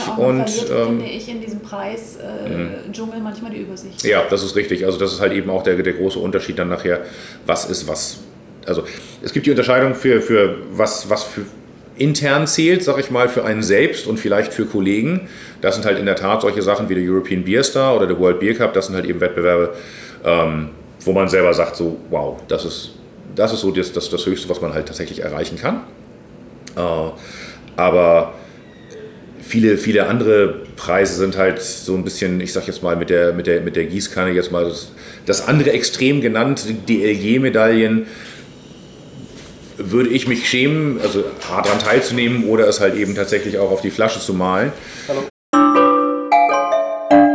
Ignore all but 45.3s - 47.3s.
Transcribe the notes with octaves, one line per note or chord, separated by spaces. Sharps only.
D4 E4 C#5 C6 D6 E6
F4 A4 B4 C#5 D6
F5 F#5 G#5
A4 C#5 C6
E5
D4 D5 F5 F#5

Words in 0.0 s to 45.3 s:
Ich auch, und verliert, ähm, finde ich in diesem Preis äh, Dschungel manchmal die Übersicht. Ja, das ist richtig. Also das ist halt eben auch der, der große Unterschied dann nachher, was ist was. Also es gibt die Unterscheidung für, für was, was für intern zählt, sag ich mal, für einen selbst und vielleicht für Kollegen. Das sind halt in der Tat solche Sachen wie der European Beer Star oder der World Beer Cup. Das sind halt eben Wettbewerbe, ähm, wo man selber sagt, so, wow, das ist das ist so das, das, das Höchste, was man halt tatsächlich erreichen kann. Äh, aber viele, viele andere Preise sind halt so ein bisschen, ich sag jetzt mal mit der, mit der, mit der Gießkanne jetzt mal das, das andere Extrem genannt, die LG-Medaillen, würde ich mich schämen, also daran teilzunehmen oder es halt eben tatsächlich auch auf die Flasche zu malen. Hallo.